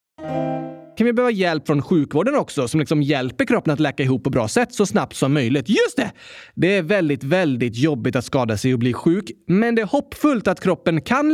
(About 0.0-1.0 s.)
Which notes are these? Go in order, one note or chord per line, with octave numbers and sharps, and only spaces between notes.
D#3 C4 D#4 E4